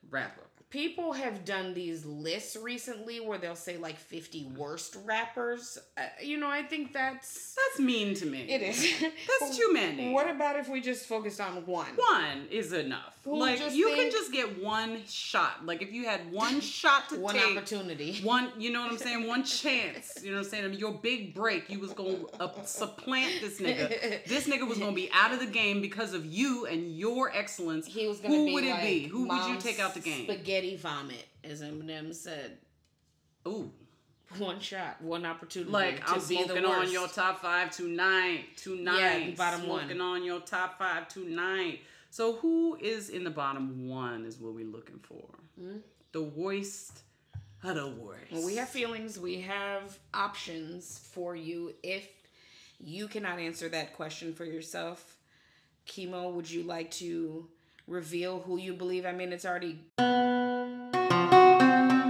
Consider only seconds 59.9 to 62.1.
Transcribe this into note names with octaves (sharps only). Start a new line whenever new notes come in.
B3
F#4
F3
F#4
C4
C4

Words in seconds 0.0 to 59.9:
rapper. People have done these lists recently where they'll say like 50 worst rappers. Uh, you know, I think that's. That's mean to me. It is. That's too many. What about if we just focused on one? one is enough. Like you think- can just get one shot. Like if you had one shot to One take, opportunity. one, you know what I'm saying? One chance. You know what I'm saying? Your big break, you was gonna uh, supplant this nigga. This nigga was gonna be out of the game because of you and your excellence. He was gonna Who be would it be? Who would you take out the game? Spaghetti vomit, as Eminem said. Ooh, One shot, one opportunity. like I'm be the smoking on your top five tonight. Tonight, Yeah, bottom one. smoking on your top five tonight. So who is in the bottom one? Is what we're looking for. Hmm? The worst of the worst. Well, we have feelings. We have options for you. If you cannot answer that question for yourself, Chemo, would you like to reveal who you believe? I mean, it's already,